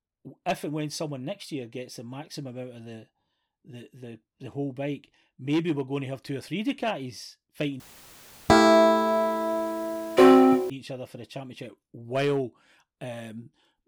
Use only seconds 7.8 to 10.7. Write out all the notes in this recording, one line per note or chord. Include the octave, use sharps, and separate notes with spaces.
A3 E4 G4 F5
C4 F#4 C5 D5